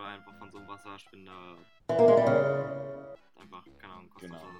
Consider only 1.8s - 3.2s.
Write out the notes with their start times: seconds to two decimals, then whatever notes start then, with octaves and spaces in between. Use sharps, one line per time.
1.89 E3
1.99 A#3
2.08 G#3
2.17 G3
2.27 C#3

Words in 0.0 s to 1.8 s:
einfach von so einem Wasserspender